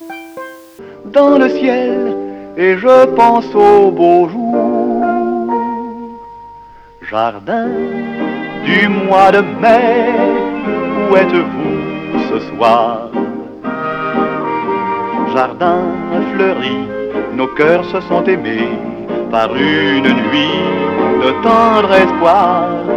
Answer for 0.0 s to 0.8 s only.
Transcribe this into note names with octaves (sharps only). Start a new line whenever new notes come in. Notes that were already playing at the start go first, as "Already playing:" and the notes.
Already playing: E4
G5
C5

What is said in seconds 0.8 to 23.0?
dans le ciel, et je pense au beau jour. Jardin du mois de mai, où êtes-vous ce soir? Jardin fleuri, nos cœurs se sont aimés par une nuit de tendre espoir,